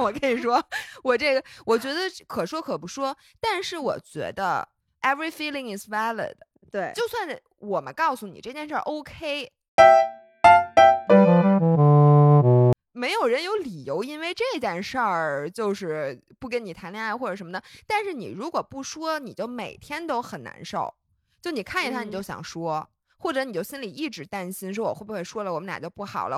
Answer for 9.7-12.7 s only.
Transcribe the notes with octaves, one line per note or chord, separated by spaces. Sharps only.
E5 G5
F5 A5
E5 G5
G3 B4 D5
F3
G3
E3
D3
B2